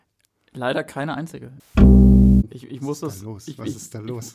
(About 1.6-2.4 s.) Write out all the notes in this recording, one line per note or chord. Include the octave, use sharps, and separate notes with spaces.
B1 G3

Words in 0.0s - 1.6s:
Leider keine einzige.